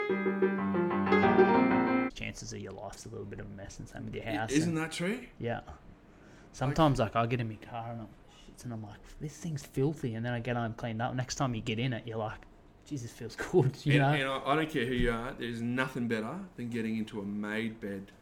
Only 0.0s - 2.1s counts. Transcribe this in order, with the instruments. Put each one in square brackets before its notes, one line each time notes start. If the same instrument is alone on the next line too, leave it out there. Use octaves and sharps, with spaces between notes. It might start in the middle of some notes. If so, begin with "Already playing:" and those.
Already playing: [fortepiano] G#4
G3
G3
G3
G2
F3
G2
G2
G#4
A#1 G4
G3 G4
A#3
A#1 C4
A#1 C4
C4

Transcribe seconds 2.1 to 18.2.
chances are your life's a little bit of a mess, and same with your house. Isn't and- that true? Yeah. Sometimes like I get in my car and I'm and I'm like, this thing's filthy, and then I get home cleaned up. Next time you get in it, you're like, Jesus feels good, you and, know. and I, I don't care who you are. There's nothing better than getting into a made bed.